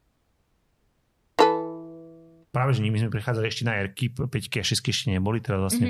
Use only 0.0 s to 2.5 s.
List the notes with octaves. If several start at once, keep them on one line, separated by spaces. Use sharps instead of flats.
E3 A4 B4